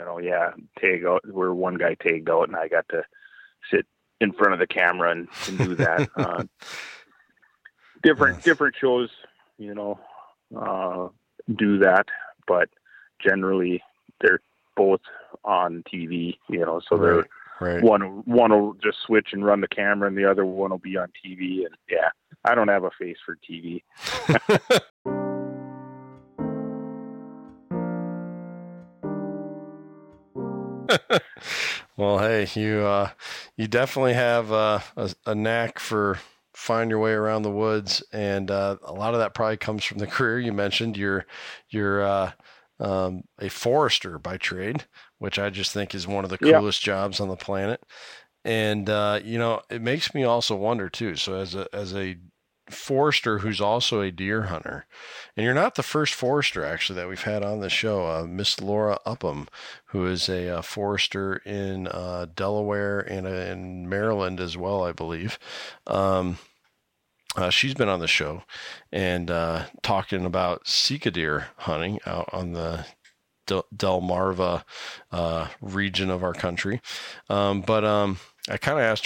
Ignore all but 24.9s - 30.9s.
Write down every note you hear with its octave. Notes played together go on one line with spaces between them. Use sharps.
C3 G3 D4
D#3 A3 C4 D#4
F3 A#3 D4
D#3 G3 D4
C3 G3 A#3